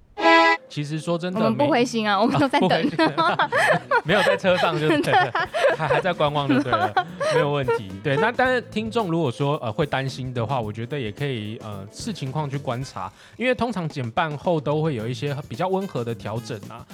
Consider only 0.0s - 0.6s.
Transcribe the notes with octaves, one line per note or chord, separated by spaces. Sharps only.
E4 G#4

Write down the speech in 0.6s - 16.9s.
其实说真的，我们不灰心啊， 我们都在等，没有在车上就对了，还还在观望就对了，没有问题。对，那但是听众如果说呃会担心的话，我觉得也可以呃视情况去观察，因为通常减半后都会有一些比较温和的调整啊。